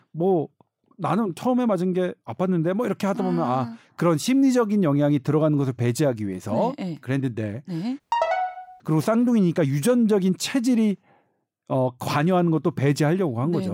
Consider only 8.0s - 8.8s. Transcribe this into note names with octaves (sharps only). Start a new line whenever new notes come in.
A#5
E5
F#5